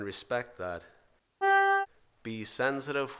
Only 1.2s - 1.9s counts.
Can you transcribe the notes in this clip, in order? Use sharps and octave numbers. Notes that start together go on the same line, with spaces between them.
G4